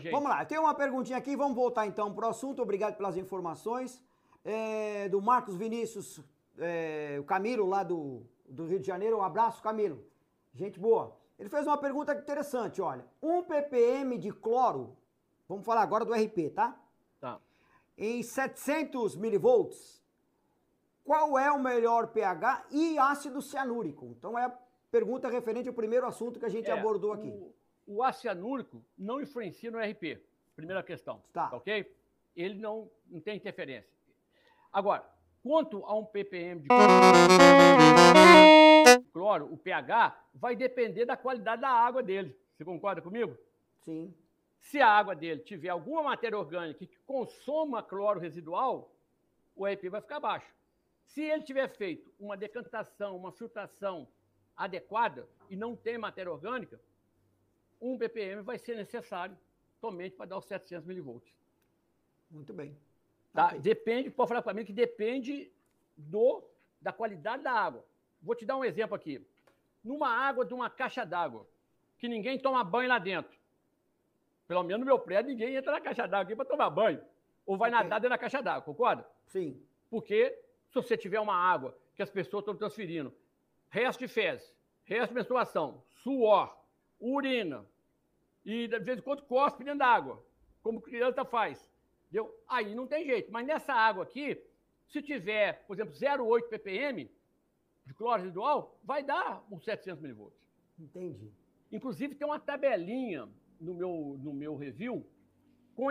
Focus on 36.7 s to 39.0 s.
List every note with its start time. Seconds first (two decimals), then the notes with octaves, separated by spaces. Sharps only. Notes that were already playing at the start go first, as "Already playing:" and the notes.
Already playing: B3
36.78 G#3
36.88 F#3
37.01 F#3
37.12 F3
37.28 F#3
37.38 F3 C#4
37.58 F3
37.76 D#3 B3
37.96 F3
38.14 F#3 D#4
38.25 F4
38.34 D#4
38.86 B3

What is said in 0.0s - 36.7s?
gente. Vamos lá, tem uma perguntinha aqui, vamos voltar então para o assunto. Obrigado pelas informações. É, do Marcos Vinícius, é, o Camilo lá do, do Rio de Janeiro. Um abraço, Camilo. Gente boa. Ele fez uma pergunta interessante, olha. Um ppm de cloro, vamos falar agora do RP, tá? Tá. Em 700 milivolts, qual é o melhor pH e ácido cianúrico? Então é a pergunta referente ao primeiro assunto que a gente é, abordou aqui. O, o ácido cianúrico não influencia no RP, primeira questão. Tá. Ok? Ele não, não tem interferência. Agora, quanto a um ppm de